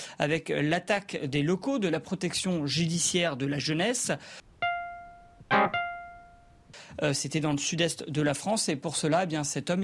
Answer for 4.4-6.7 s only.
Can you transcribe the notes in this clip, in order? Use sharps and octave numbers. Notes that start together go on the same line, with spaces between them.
F5
G3 G#3 C#4 C5 G5
F5